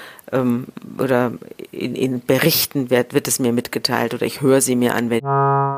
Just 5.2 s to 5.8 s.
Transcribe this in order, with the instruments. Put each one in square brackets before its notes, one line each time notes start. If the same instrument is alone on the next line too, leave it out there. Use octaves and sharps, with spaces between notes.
[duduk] C#3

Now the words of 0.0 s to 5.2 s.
ähm, oder in, in Berichten wird, wird es mir mitgeteilt oder ich höre sie mir an, wenn